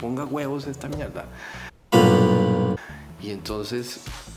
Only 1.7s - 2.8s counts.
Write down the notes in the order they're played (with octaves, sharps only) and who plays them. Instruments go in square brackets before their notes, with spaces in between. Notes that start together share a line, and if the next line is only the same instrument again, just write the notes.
[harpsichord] B1 G2 A#2 B3 F4 B5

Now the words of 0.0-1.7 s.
ponga huevos esta mierda.